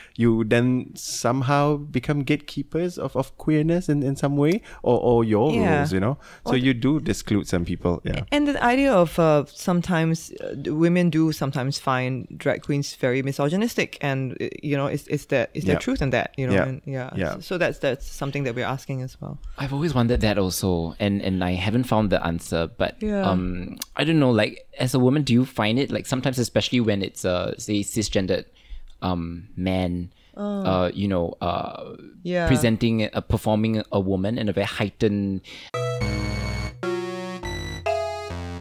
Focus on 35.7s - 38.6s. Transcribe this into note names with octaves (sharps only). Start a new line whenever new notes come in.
B2 E5
B1 G#2 C#7
F#3 F4
G#1 F2 B6
G#4 E5 F5
F2